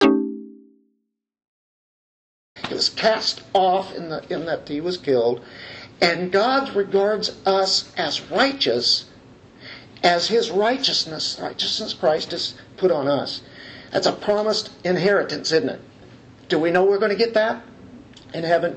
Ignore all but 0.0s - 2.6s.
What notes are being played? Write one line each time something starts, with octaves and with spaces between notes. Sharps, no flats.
A3 C#4 D#4 G4